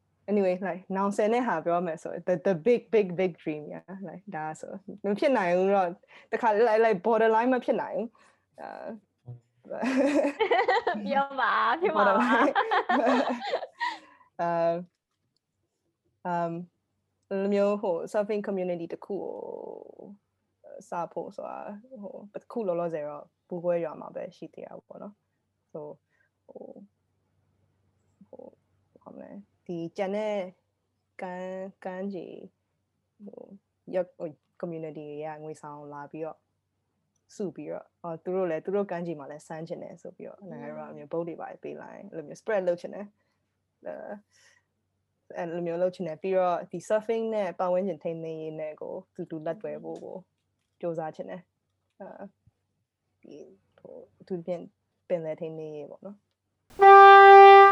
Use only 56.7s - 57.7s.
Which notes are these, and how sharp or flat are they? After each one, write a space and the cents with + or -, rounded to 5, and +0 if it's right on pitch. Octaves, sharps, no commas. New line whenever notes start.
G4 +10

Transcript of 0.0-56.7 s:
anyway like now ဆယ်နဲ့ဟာပြောမယ်ဆို the the big big big dream yeah like ဒါဆို မဖြစ်နိုင်ဘူးတော့ တခါ like like borderline မဖြစ်နိုင်ဘူး အာပြောပါပြောပါ um um လိုမျိုးဟို surfing community တခုကို စဖို့ဆိုတာဟိုတစ်ခုလောလောဆယ်တော့ပူပွဲရွာမှာပဲရှိသေးတာပေါ့နော်ဆိုဟိုဟိုဘာမလဲဒီကျန်တဲ့ကန်းကန်းကြီးဟိုရ community တွေကငွေဆောင်လာပြီးတော့ စုပြီးတော့အော်သူတို့လည်းသူတို့ကန်းကြီးမှာလည်းစမ်းချင်တယ်ဆိုပြီးတော့နိုင်ငံတော်အမျိုးဘုတ်တွေပါပေးလိုက်အဲ့လိုမျိုး spread လုပ်ချင်တယ် အဲ အဲ့လိုမျိုးလုပ်ချင်တယ်ပြီးတော့ဒီ surfing နဲ့ပတ်ဝန်းကျင်ထိန်းသိမ်းရေးနဲ့ကိုတူတူလက်တွဲဖို့ကို စူးစမ်းချင်တယ်အဲဒီဟိုအထူးဖြင့်ပင်လယ်ထိန်းသိမ်းရေးပေါ့နော်